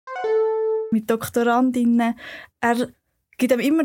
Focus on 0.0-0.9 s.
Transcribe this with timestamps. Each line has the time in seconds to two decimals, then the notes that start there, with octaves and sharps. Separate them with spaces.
0.07 C5
0.16 F#5
0.24 A4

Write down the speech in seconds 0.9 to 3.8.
mit Doktorandinnen. Er gibt ihm immer